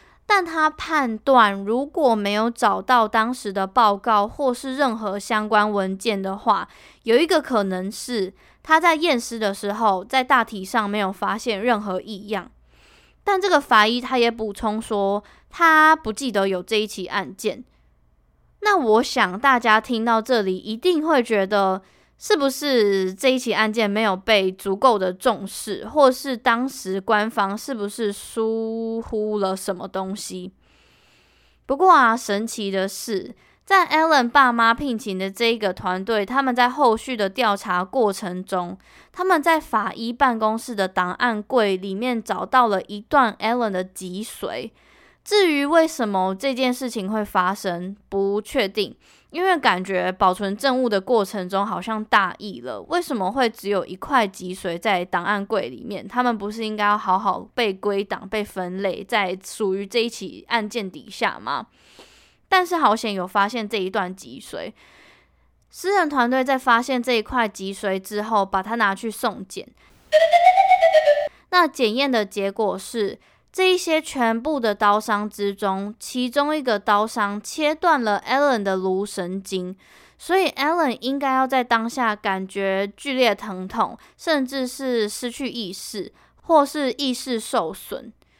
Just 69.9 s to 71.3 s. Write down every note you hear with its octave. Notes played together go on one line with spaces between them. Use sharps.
D#5
E5
F5
F#5
G5
F#5
E5
D#5
D5